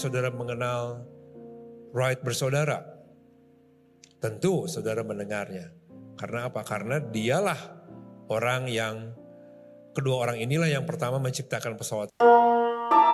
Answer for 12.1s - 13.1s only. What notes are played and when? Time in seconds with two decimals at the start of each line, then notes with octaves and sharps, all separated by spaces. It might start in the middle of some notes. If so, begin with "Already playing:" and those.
12.20 A#3
12.91 E5 A5 A#5 D6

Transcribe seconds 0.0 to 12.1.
saudara mengenal Wright bersaudara? Tentu saudara mendengarnya. Karena apa? Karena dialah orang yang Kedua orang inilah yang pertama menciptakan pesawat